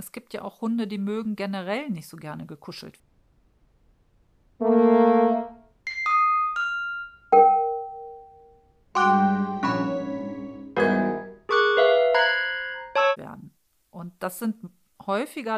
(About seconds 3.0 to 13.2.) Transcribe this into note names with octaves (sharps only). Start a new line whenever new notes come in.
A3 A#3
C7
D#6
F6
A#4 G5
G2 G3 G#3 F#4 G5 C6 D6 F#6
A#1 G#2 C#4 C#5 B5 B6
E2 G#2 E3 G3 F#4 A#4 G#6
G#4 A#4 C#6 D6 F#6
B4 E5 F5
C5 A#5 B5 F#6 G#6 C7
C#5 A5 C#6 E6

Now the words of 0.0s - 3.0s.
es gibt ja auch Hunde, die mögen generell nicht so gerne gekuschelt